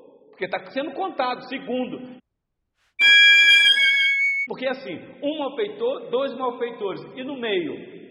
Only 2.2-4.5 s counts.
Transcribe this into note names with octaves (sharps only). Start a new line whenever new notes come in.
G#6 D7
C#7